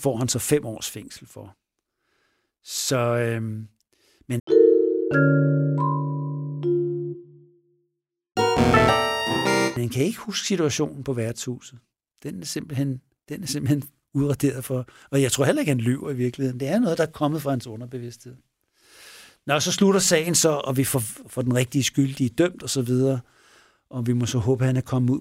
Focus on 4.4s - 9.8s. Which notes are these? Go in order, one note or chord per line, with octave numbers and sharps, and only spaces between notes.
E4 F#4 A4 A#4
D3 C#4 C#5 F6 G#6
B5 C6
F4
F#4 A#4 B4 F6
A1 E2 B2 A#3
A4 E5
D5 G5 A#5
E2 C3
G3 A#4 C7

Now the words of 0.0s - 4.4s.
får han så fem års fængsel for. Så, øhm, men